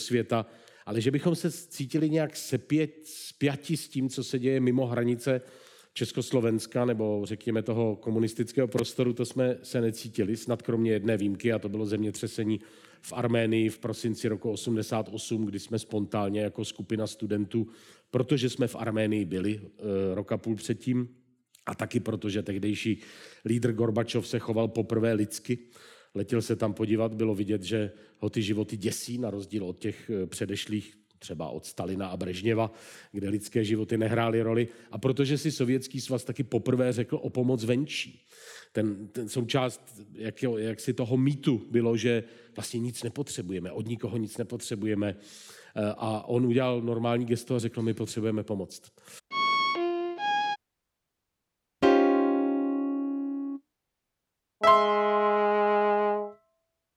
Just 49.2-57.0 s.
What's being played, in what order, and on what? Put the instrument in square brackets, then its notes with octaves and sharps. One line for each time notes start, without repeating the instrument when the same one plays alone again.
[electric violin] C#6
F4
G#5
[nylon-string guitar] C#4 D#4 F4 G4 C5
[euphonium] G#3 [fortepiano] E5 C6